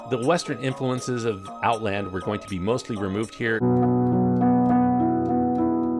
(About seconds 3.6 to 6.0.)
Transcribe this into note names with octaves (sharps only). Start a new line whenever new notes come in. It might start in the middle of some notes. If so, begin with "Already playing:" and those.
Already playing: B2 F#3 B3
B3
F#3
B3
B3
E4
B3
E4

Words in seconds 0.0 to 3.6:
The Western influences of Outland were going to be mostly removed here.